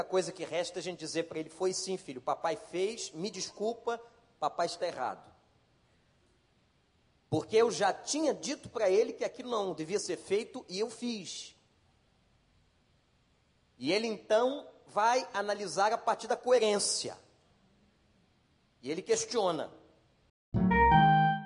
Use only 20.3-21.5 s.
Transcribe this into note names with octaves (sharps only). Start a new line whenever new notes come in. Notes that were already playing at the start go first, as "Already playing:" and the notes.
A2 F#3 A3
C2 A#4
D#3 G#3 G5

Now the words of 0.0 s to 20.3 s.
coisa que resta é a gente dizer para ele: foi sim, filho, papai fez, me desculpa, papai está errado. Porque eu já tinha dito para ele que aquilo não devia ser feito e eu fiz. E ele então vai analisar a partir da coerência. E ele questiona